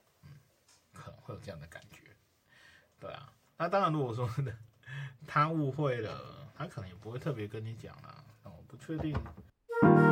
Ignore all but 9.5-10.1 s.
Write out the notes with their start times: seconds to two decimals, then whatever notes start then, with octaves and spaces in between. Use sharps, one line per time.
9.69 A#4
9.82 D#3 G3 A#3 F4
9.95 A#4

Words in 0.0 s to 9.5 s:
嗯，可能会有这样的感觉，对啊。那当然，如果说他误会了，他可能也不会特别跟你讲啦。那我不确定